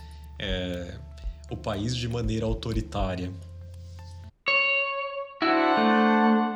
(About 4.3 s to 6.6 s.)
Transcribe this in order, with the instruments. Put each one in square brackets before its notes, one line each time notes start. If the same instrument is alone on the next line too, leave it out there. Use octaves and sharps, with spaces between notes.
[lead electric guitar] C#5
[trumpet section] D4 C5 F#5 [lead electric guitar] E4 F#4
[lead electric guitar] A3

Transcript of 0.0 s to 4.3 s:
é, o país de maneira autoritária.